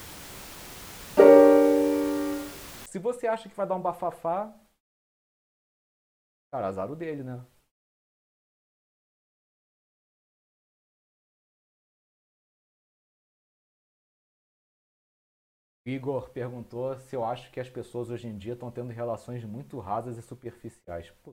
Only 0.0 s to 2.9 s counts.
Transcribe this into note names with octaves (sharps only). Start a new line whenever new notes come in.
D4 G4 A#4 C#5